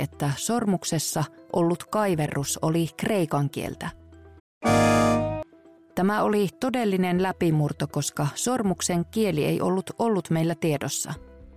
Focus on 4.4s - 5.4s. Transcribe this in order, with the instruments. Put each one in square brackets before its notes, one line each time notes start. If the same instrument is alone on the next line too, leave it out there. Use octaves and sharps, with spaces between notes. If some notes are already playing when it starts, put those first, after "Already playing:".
[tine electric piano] G#1 F#5 [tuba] A#3 [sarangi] D#4 [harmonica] F4 G#4 D5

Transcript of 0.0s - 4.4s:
että sormuksessa ollut kaiverrus oli kreikan kieltä.